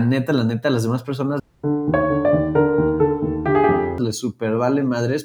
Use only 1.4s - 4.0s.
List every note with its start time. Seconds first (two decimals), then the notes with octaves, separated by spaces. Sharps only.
1.63 D3
1.87 D#2
1.94 C#5
2.10 D3
2.25 D5
2.33 D#2
2.55 D3 A#4
2.78 D#2
3.00 D3 A4
3.22 D#2
3.46 D3 G4
3.55 G#4
3.64 F2 G4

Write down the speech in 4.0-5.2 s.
les super vale madres